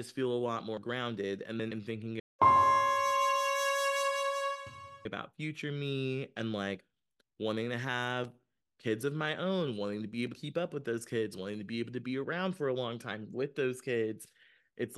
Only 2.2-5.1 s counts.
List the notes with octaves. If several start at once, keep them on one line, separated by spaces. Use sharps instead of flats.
C#5 C6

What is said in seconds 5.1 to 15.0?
about future me and like wanting to have kids of my own, wanting to be able to keep up with those kids, wanting to be able to be around for a long time with those kids, it's